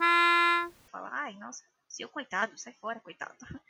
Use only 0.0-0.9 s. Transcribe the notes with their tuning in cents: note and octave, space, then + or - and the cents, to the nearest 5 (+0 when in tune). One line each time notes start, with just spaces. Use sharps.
F4 -30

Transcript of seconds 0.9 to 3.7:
falo, ai, nossa, seu coitado, sai fora, coitado.